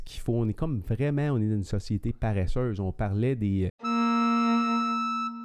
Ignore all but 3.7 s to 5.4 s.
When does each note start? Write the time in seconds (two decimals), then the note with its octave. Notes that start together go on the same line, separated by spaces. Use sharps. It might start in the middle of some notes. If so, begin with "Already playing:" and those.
3.84 A#3 E6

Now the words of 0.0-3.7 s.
qu'il faut on est comme vraiment on est dans une société paresseuse on parlait des